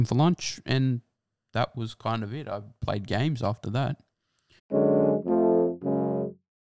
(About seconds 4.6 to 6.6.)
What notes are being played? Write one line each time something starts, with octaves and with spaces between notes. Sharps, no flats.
F#2 D3 G#3 C#4
F2 F3 A3
F#2 C#3 G#3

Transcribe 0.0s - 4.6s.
for lunch, and that was kind of it. I played games after that.